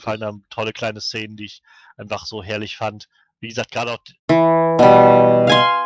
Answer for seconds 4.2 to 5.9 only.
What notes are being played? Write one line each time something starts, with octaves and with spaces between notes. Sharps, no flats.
E3
B2 G3
F5 G#5 C6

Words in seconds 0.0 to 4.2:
gefallen haben. Tolle kleine Szenen, die ich einfach so herrlich fand. Wie gesagt, gerade auch